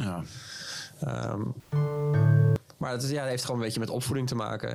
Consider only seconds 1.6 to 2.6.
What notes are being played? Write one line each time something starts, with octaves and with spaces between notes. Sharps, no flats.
D3 C6
A2 C#5 G6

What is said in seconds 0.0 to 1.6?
Ja. Ehm,